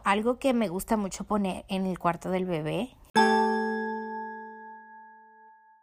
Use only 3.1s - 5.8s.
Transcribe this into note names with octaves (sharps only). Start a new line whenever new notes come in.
A3 G4 A5 G#6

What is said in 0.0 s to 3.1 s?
Algo que me gusta mucho poner en el cuarto del bebé,